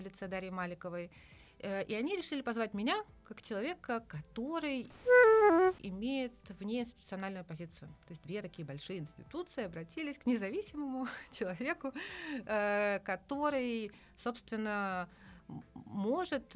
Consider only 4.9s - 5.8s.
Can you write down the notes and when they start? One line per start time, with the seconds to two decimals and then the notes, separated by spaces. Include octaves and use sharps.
5.07 B4
5.24 A4
5.41 G#4
5.50 E4
5.59 F#4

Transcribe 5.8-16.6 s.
имеет внеинституциональную позицию. То есть две такие большие институции обратились к независимому человеку, э, который, собственно, может,